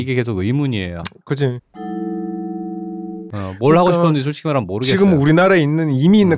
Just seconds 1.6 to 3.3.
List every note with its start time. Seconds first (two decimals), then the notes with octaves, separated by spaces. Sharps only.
1.74 F#3 G#3 D#4 E4 A4 F#5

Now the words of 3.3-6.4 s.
어, 뭘 하고 그러니까 싶었는지 솔직히 말하면 모르겠어요. 지금 우리나라에 있는 이미 있는 음.